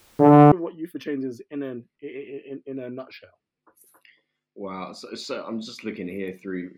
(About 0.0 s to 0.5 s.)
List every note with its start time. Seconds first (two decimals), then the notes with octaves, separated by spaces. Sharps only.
0.19 D3